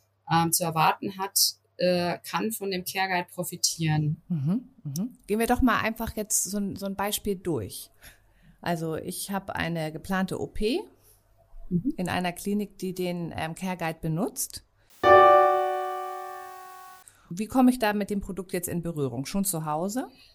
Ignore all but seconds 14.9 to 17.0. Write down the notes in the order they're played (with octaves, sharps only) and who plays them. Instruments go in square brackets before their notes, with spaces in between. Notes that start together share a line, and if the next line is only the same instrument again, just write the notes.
[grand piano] F#4 G5 [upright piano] D5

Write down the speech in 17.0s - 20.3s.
Wie komme ich da mit dem Produkt jetzt in Berührung? Schon zu Hause?